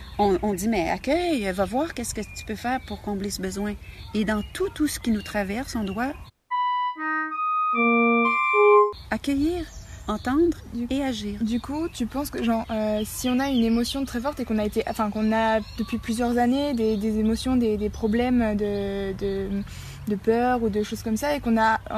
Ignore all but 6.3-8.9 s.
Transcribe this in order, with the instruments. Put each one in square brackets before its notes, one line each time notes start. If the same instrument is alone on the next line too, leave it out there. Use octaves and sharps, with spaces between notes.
[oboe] B5
D#4
D#6
[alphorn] A#3 [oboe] D6
[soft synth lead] C6
[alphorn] G#4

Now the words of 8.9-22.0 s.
accueillir, entendre et agir. Du coup, tu penses que genre euh, si on a une émotion très forte et qu'on a été, enfin qu'on a depuis plusieurs années des, des émotions, des, des problèmes de, de, de, peur ou de choses comme ça et qu'on a